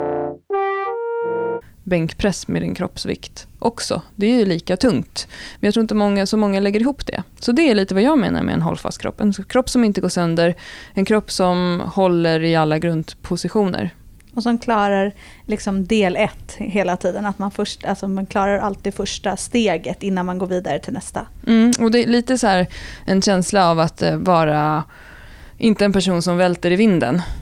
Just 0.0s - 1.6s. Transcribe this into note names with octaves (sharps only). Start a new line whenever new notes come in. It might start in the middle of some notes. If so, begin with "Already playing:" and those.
Already playing: F2 D3 F3
G4
A#4
A2 F3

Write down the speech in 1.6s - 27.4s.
bänkpress med din kroppsvikt också. Det är ju lika tungt. Men jag tror inte många, så många lägger ihop det. Så det är lite vad jag menar med en hållfast kropp. En kropp som inte går sönder, en kropp som håller i alla grundpositioner. Och som klarar liksom del ett hela tiden. Att man, först, alltså man klarar alltid första steget innan man går vidare till nästa. Mm, och det är lite så här en känsla av att eh, vara, inte en person som välter i vinden.